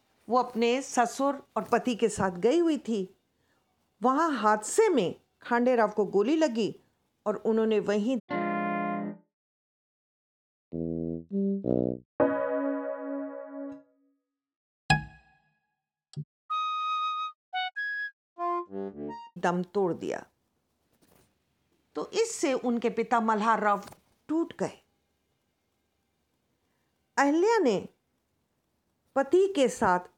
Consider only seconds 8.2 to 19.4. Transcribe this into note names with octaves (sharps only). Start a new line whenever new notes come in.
F3 G#3 D4 F4
E2
G3
B1
C#4 B4 D#5
G#5
D#6
F#5
G#6
F4
G2
D2
A#5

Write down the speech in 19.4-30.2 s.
दम तोड़ दिया। तो इससे उनके पिता मल्हार राव टूट गए। अहल्या ने पति के साथ